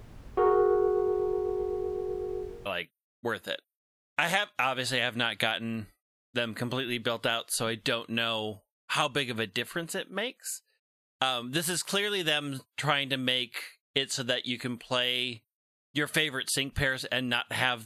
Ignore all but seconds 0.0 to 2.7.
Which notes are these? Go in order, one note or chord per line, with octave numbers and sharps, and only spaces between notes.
F#4 G#4 A#4